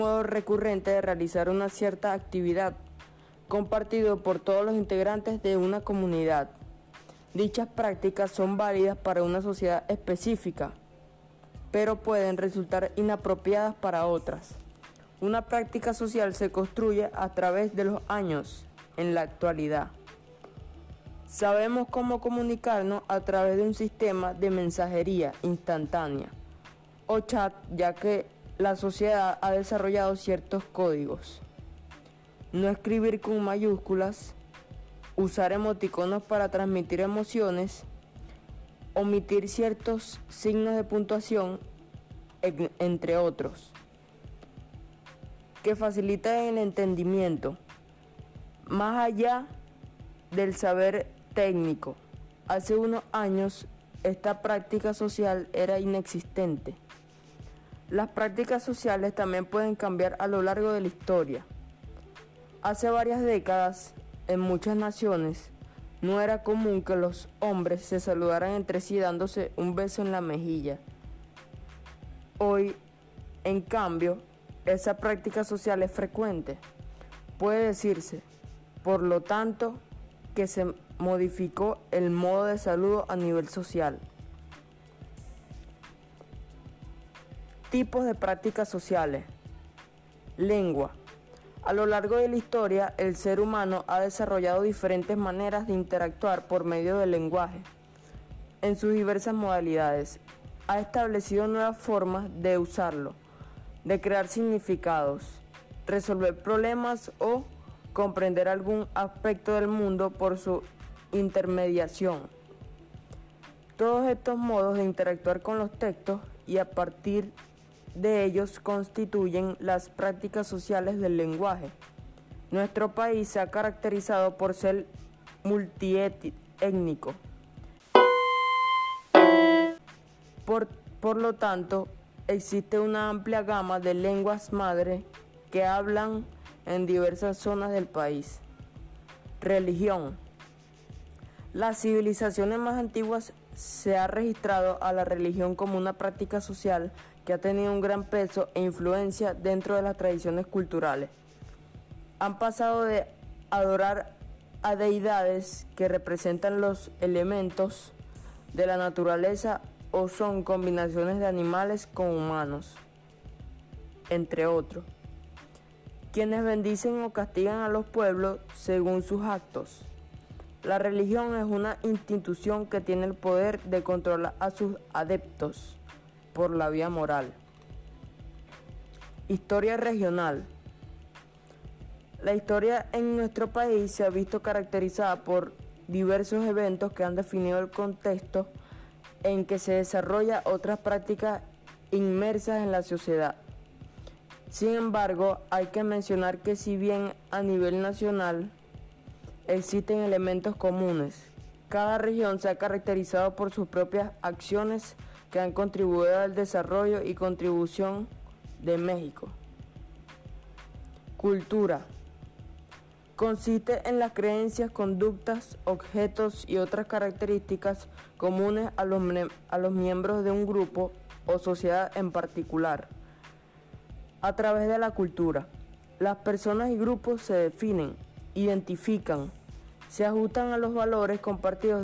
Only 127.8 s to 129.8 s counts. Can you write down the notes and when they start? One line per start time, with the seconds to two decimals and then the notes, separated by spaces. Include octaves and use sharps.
127.95 B4 C6
129.15 F3 F#3 E4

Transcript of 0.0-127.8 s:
modo recurrente de realizar una cierta actividad compartido por todos los integrantes de una comunidad. Dichas prácticas son válidas para una sociedad específica, pero pueden resultar inapropiadas para otras. Una práctica social se construye a través de los años en la actualidad. Sabemos cómo comunicarnos a través de un sistema de mensajería instantánea o chat, ya que la sociedad ha desarrollado ciertos códigos. No escribir con mayúsculas, usar emoticonos para transmitir emociones, omitir ciertos signos de puntuación, entre otros, que facilitan el entendimiento, más allá del saber técnico. Hace unos años esta práctica social era inexistente. Las prácticas sociales también pueden cambiar a lo largo de la historia. Hace varias décadas en muchas naciones no era común que los hombres se saludaran entre sí dándose un beso en la mejilla. Hoy, en cambio, esa práctica social es frecuente. Puede decirse, por lo tanto, que se modificó el modo de saludo a nivel social. Tipos de prácticas sociales. Lengua. A lo largo de la historia, el ser humano ha desarrollado diferentes maneras de interactuar por medio del lenguaje, en sus diversas modalidades. Ha establecido nuevas formas de usarlo, de crear significados, resolver problemas o comprender algún aspecto del mundo por su intermediación. Todos estos modos de interactuar con los textos y a partir de ellos constituyen las prácticas sociales del lenguaje. Nuestro país se ha caracterizado por ser multiétnico.